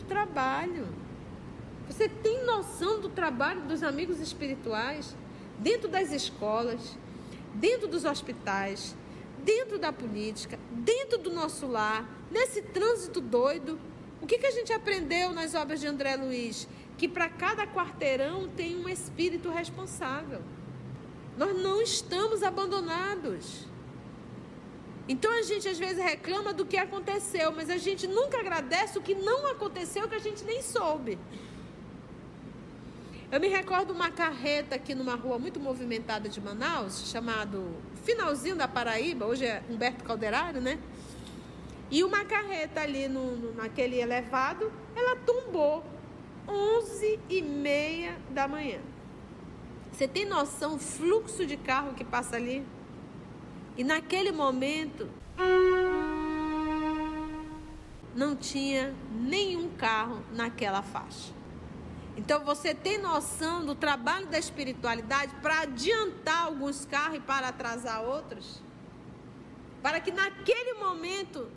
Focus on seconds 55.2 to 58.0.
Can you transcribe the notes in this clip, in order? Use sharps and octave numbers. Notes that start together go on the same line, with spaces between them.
F#4
D#4